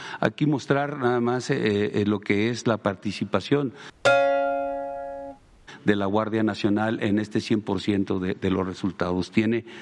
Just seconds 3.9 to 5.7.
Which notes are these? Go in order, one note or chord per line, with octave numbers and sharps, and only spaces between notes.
C#4 F5